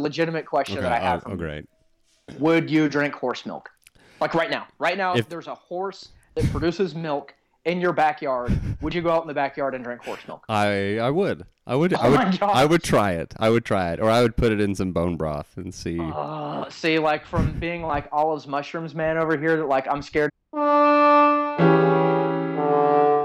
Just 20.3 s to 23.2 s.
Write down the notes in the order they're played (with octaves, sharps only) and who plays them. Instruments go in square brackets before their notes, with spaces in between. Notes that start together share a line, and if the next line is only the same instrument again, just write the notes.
[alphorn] D4
[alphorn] C#3 [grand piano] E3 C#4 G4
[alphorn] D3